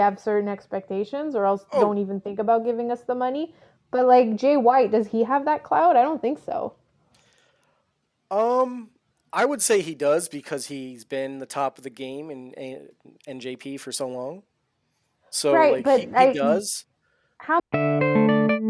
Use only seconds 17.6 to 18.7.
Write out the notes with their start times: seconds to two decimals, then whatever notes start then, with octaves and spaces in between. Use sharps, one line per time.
17.74 D3 E5
18.01 C5
18.15 A3
18.29 D5
18.49 D5